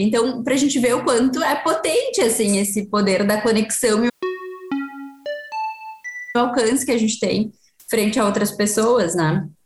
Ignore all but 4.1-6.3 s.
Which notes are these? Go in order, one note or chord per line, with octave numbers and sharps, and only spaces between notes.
F#4
C#4
D5
A5
B6